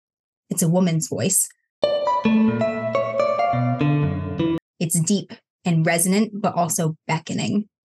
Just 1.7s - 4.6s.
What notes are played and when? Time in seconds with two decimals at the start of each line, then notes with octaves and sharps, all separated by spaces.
1.84 D5
2.07 B5
2.25 A3
2.48 A#2
2.61 E5
2.95 C#5
3.20 D5
3.39 F5
3.53 B2
3.81 D3
4.03 F#2
4.40 E3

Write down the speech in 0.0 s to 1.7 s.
It's a woman's voice.